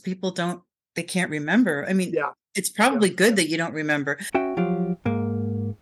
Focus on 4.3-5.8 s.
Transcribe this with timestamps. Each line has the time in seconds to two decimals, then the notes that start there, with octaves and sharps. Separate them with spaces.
4.34 C#4 F#4 E5 G5
4.57 F3 F#3 F4 G4
5.05 G#2 A#3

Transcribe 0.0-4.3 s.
People don't they can't remember. I mean, yeah, it's probably good that you don't remember.